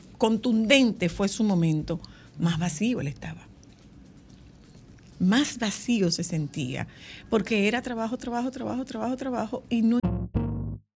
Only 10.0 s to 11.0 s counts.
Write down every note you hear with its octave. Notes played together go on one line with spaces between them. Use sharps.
C2 A2 F3 F#3
A#1 G#2 D#3 A#3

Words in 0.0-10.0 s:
contundente fue su momento, más vacío él estaba. Más vacío se sentía, porque era trabajo, trabajo, trabajo, trabajo, trabajo, y no